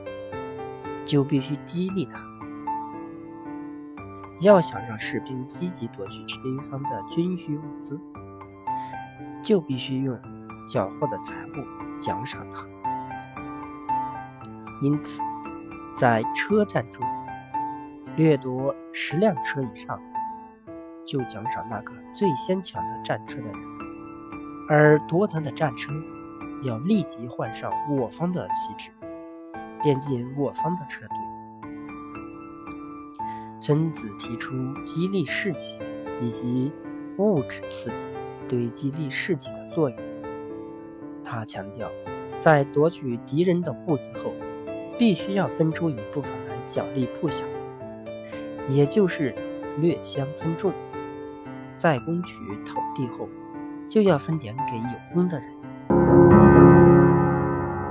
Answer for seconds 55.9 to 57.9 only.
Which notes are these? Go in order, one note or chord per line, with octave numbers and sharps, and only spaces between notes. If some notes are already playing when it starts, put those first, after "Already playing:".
Already playing: C#2 C#3 F3
C#3 F3
C#2
C#3 F3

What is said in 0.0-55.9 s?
就必须激励他；要想让士兵积极夺取敌方的军需物资，就必须用缴获的财物奖赏他。因此，在车战中，掠夺十辆车以上，就奖赏那个最先抢的战车的人；而夺得的战车，要立即换上我方的旗帜，便进我方的车队。孙子提出激励士气以及物质刺激对激励士气的作用。他强调，在夺取敌人的物资后，必须要分出一部分来奖励部下，也就是略相分众。在攻取土地后，就要分点给有功的人，